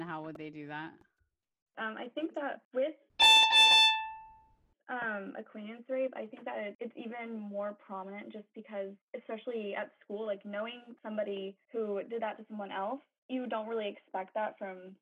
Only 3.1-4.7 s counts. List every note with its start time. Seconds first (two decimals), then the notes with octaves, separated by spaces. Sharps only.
3.20 A5
3.53 A5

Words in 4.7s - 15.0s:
um, acquaintance rape, I think that it's even more prominent just because, especially at school, like knowing somebody who did that to someone else, you don't really expect that from